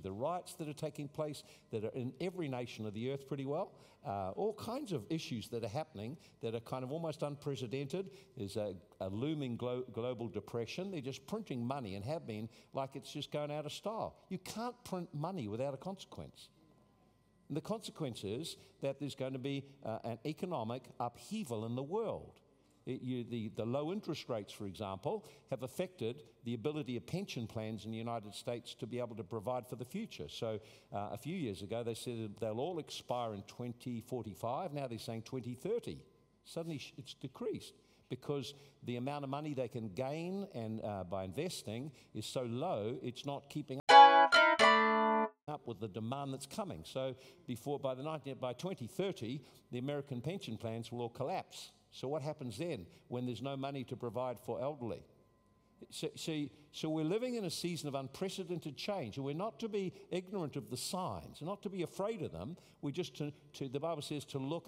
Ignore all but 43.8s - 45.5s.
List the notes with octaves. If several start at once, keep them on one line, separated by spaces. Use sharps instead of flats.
C#4 E4 B4 G#5
D#4 E4 F6
A3 D4 D5 B5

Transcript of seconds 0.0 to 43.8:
the riots that are taking place that are in every nation of the earth pretty well. Uh, all kinds of issues that are happening that are kind of almost unprecedented. There's a a looming glo- global depression. They're just printing money and have been like it's just going out of style. You can't print money without a consequence. And the consequence is that there's going to be uh, an economic upheaval in the world. It, you, the, the low interest rates, for example, have affected the ability of pension plans in the United States to be able to provide for the future. So, uh, a few years ago, they said they'll all expire in 2045. Now they're saying 2030. Suddenly, it's decreased because the amount of money they can gain and uh, by investing is so low, it's not keeping